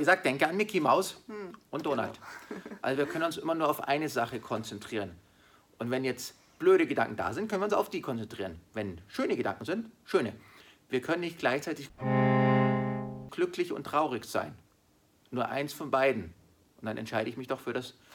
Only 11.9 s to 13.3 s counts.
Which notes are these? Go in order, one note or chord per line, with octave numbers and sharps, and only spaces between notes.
C3 G#3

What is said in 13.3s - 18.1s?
glücklich und traurig sein. Nur eins von beiden. Und dann entscheide ich mich doch für das